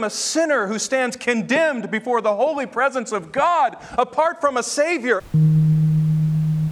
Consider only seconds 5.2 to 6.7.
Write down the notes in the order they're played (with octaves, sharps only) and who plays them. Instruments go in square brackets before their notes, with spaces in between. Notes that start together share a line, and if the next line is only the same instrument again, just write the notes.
[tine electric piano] D#3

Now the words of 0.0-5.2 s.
a sinner who stands condemned before the holy presence of God, apart from a Savior,